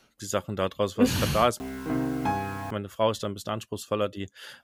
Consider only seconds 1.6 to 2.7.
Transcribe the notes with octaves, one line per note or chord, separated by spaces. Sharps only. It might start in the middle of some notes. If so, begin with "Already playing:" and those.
Already playing: C2
C3 D#3
G2 G#5